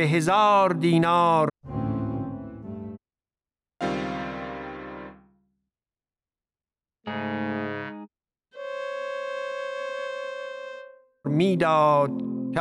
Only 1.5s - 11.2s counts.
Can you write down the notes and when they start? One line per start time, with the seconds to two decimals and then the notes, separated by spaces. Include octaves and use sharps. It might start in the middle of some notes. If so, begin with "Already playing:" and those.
1.68 G#1 D2 A2 E3 C4 C#4
2.25 E3
2.62 G2 A3
3.81 C#2 D#3 G3 C4 F4 F5
7.07 G#2 C#3 G#3 A3 D#4 G#4
8.57 C5 C#5